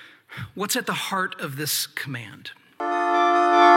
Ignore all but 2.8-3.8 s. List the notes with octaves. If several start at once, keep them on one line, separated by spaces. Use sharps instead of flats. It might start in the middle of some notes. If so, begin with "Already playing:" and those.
Already playing: D4 F4 A4
D#6
D6
D#6
D6
C#6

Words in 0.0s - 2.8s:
what's at the heart of this command?